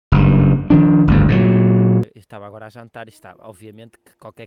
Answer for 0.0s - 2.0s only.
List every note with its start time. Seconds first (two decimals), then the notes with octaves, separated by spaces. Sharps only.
0.12 F#1 G2
0.70 D#3 F3 D4
1.08 G1 D2 G#2
1.28 A#2 D3 F#3